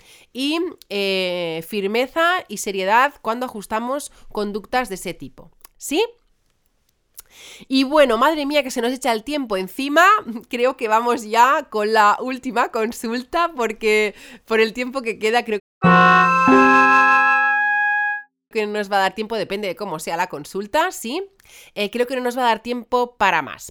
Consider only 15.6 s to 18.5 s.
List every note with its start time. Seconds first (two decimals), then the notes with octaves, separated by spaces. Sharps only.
15.84 F3 F#4 A#4 C5 E6
16.48 C4 G4 G#5